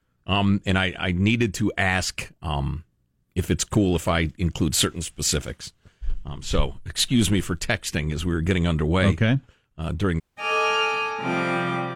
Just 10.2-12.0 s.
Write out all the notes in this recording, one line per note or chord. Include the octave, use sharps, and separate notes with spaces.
A4 D#5 G#5 D6 F6
C3 F3 G3 D6